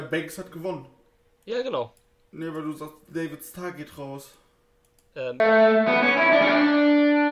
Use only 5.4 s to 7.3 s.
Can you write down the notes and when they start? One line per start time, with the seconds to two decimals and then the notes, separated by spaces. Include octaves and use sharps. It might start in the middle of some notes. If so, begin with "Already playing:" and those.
Already playing: A3
5.88 B3
6.02 C#4
6.17 E4
6.32 D4
6.41 C#4
6.47 D4